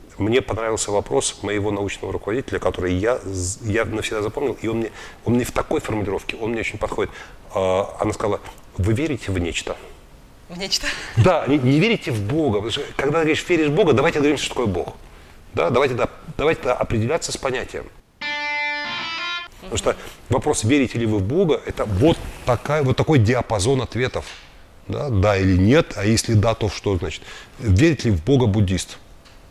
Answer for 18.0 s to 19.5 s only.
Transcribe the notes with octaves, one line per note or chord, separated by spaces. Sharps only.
D4
F4
E4
F4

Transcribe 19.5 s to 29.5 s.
Потому что вопрос, верите ли вы в Бога, это вот, такая, вот такой диапазон ответов. Да, да или нет, а если да, то что значит? Верит ли в Бога буддист?